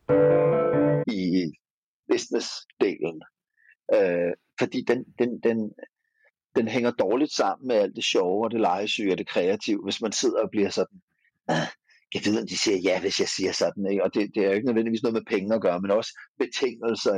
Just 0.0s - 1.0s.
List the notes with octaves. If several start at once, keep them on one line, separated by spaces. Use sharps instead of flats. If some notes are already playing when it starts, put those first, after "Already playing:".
D3 B4
F3
A3
D3